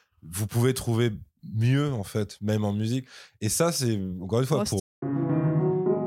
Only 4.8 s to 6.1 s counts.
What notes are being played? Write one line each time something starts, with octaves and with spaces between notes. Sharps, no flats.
C#3
E3
D#3
D#3
F#3
G#3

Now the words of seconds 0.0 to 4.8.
vous pouvez trouver mieux, en fait, même en musique. Et ça, c'est, encore une fois, Oh, pour.